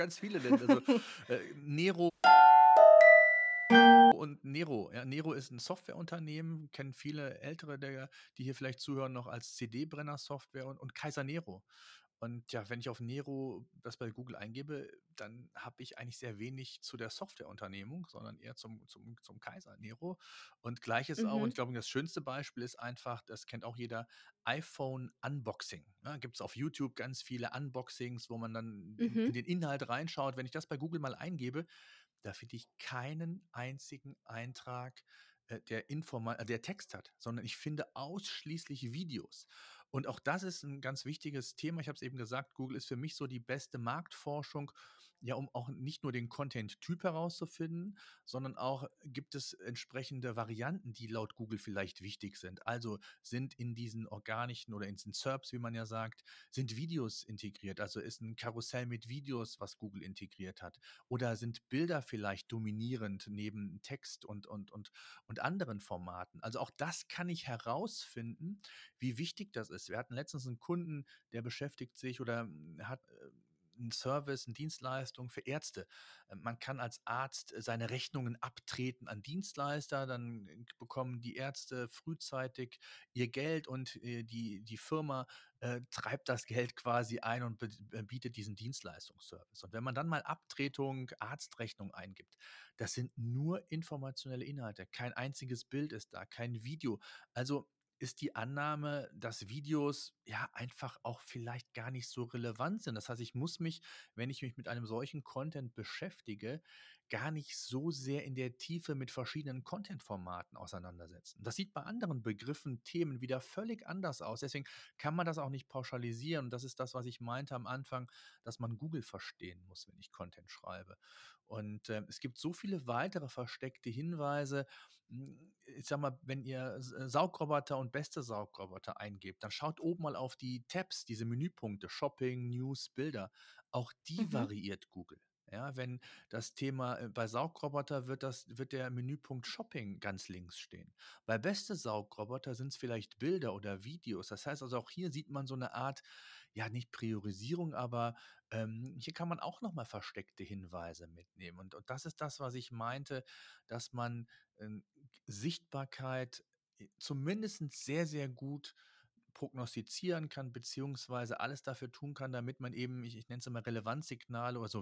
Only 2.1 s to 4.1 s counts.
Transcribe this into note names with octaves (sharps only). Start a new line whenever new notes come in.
F5 F#5 A5
D#5 E5
B6
A#3 G5 G6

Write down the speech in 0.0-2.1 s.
ganz viele nennen. Also, äh, Nero